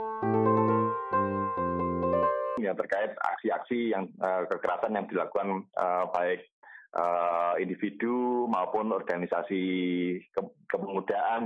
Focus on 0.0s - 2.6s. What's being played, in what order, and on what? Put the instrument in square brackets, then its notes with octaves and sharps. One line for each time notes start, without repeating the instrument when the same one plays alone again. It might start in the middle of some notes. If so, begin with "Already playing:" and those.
Already playing: [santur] A3
[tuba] A2 [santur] G4
[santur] A4
C5
A4
A#4
[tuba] G2 [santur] C5
[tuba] F2 [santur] C5
[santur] C5
C5
D5
C5